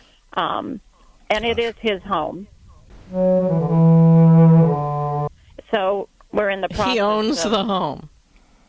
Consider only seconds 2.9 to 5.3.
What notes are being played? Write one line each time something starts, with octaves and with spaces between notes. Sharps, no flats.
F#3
F#3
E3
D3
E3
D3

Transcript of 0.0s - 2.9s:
Um, and it is his home,